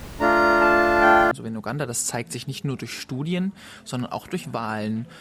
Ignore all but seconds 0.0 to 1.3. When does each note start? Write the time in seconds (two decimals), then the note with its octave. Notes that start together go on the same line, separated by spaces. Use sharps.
0.20 A3 D4 F4 A#5
0.61 A5
1.01 G5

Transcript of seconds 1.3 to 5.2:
sowie in Uganda. Das zeigt sich nicht nur durch Studien, sondern auch durch Wahlen,